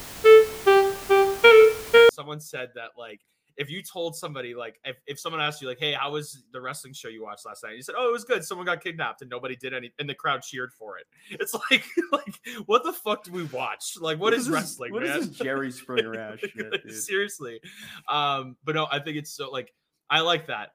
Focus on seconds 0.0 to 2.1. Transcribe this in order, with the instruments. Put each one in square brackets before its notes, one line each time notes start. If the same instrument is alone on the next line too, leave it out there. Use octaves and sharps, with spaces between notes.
[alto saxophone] A4
G4
G4
A#4
A4
A#4